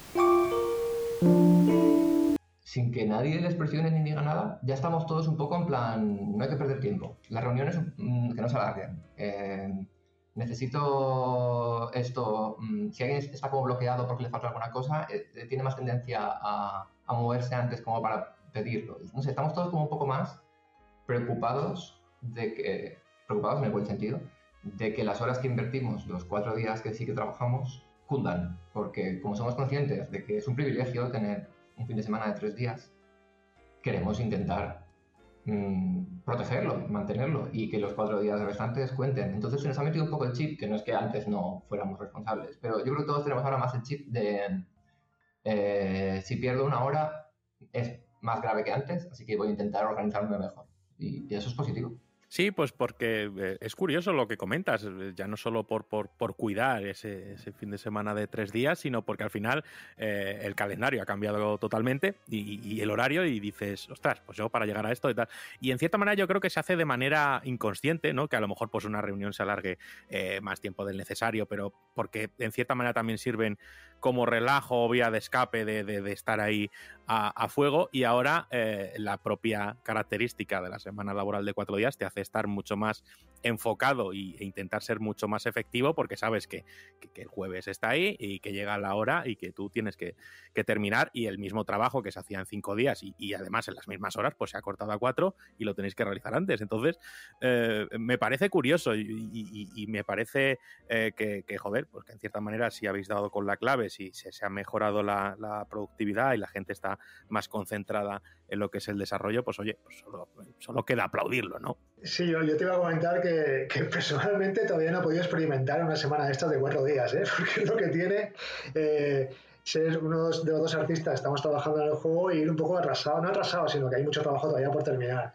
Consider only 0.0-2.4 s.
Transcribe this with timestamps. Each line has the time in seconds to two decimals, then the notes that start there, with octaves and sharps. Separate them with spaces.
0.15 F4 E5 G5 C#6 D6
0.52 A#4
1.22 F3 D4
1.68 D4 E4 A4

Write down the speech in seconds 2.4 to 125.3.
sin que nadie les presione ni diga nada, ya estamos todos un poco en plan, no hay que perder tiempo. Las reuniones mm, que no se alarguen. Eh, necesito esto, mm, si alguien está como bloqueado porque le falta alguna cosa, eh, eh, tiene más tendencia a, moverse antes como para pedirlo. Estamos todos como un poco más preocupados de que, preocupados en el buen sentido, de que las horas que invertimos, los cuatro días que sí que trabajamos, cundan. Porque como somos conscientes de que es un privilegio tener un fin de semana de tres días, queremos intentar mm, protegerlo, mantenerlo y que los cuatro días restantes cuenten. Entonces se nos ha metido un poco el chip, que no es que antes no fuéramos responsables, pero yo creo que todos tenemos ahora más el chip de eh, si pierdo una hora es más grave que antes, así que voy a intentar organizarme mejor. Y eso es positivo. Sí, pues porque eh, es curioso lo que comentas, ya no solo por, por, por cuidar ese, ese fin de semana de tres días, sino porque al final eh, el calendario ha cambiado totalmente y, y el horario y dices, ostras, pues yo para llegar a esto y tal. Y en cierta manera yo creo que se hace de manera inconsciente, ¿no? Que a lo mejor pues una reunión se alargue eh, más tiempo del necesario, pero porque en cierta manera también sirven como relajo o vía de escape de, de- estar ahí a, a fuego. Y ahora eh, la propia característica de la semana laboral de cuatro días te hace estar mucho más enfocado y, e intentar ser mucho más efectivo porque sabes que, el jueves está ahí y que llega la hora y que tú tienes que, terminar y el mismo trabajo que se hacía en cinco días y, además en las mismas horas pues se ha cortado a cuatro y lo tenéis que realizar antes. Entonces eh, me parece curioso y, me parece eh, que, joder, pues que en cierta manera si habéis dado con la clave, si se, ha mejorado la productividad y la gente está más concentrada en lo que es el desarrollo, pues oye, pues solo, queda aplaudirlo, ¿no? Sí, yo, te iba a comentar que, personalmente todavía no he podido experimentar una semana de estas de cuatro días, ¿eh? porque es lo que tiene eh, ser uno de los dos artistas, estamos trabajando en el juego y ir un poco atrasado, no atrasado, sino que hay mucho trabajo todavía por terminar.